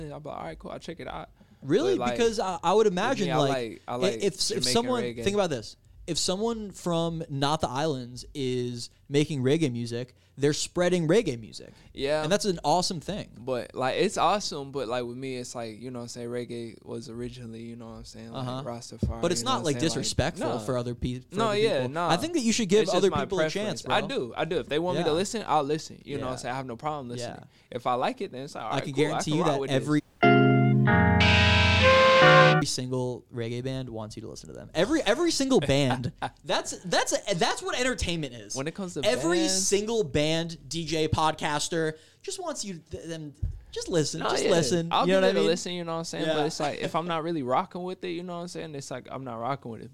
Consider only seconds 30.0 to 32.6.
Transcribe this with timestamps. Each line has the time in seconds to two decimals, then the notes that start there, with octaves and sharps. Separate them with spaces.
30.23 C3 G#3 F4 F5
30.87 F2 A2 G#3 A#3
31.22 D#4 E4
31.81 F3 A3 C5
32.22 D#3 F#4 D5 C#6 F6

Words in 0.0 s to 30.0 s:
it? I'll be like, all right, cool, I'll check it out. Really? Like, because I, I would imagine me, I like, like- I i- like if if someone reggae. think about this, if someone from not the islands is making reggae music, they're spreading reggae music. Yeah. and that's an awesome thing. But like it's awesome, but like with me, it's like you know what I'm saying reggae was originally you know what I'm saying like Uh-huh. Rastafari. But it's not like disrespectful no. for other pe- for No, other yeah, people. no. I think that you should give It's other people a chance, bro. I do, I do. If they want me to listen, I'll listen. You know what I'm saying? I have no problem listening. Yeah. If I like it, then it's like, I can cool, guarantee can you that every